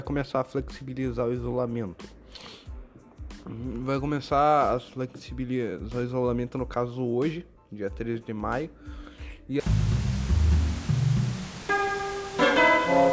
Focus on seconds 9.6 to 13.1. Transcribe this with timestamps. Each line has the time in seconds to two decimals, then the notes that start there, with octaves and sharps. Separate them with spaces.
9.66 G#1 B2
9.91 C2
10.29 G#1 D#2
10.51 A#3 C#4
10.89 B2 D3
11.17 F#3
11.69 G4
12.39 A#3 C#4 C5
12.56 D#4 E4 B4
12.85 C#3 F3